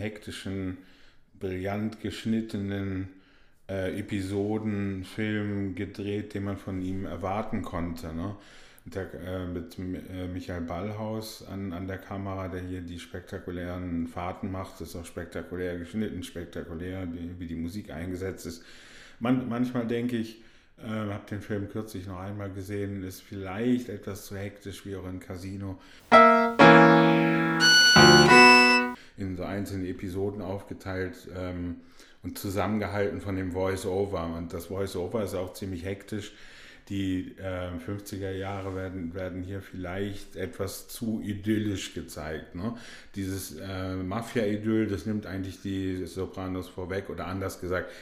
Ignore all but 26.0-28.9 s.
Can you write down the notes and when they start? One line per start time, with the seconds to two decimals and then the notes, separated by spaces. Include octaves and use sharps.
26.12 A#3 E5
26.59 E3 A#3 C#4
27.61 F#6
27.96 D2 F3
28.28 B3 F#4 B5 E7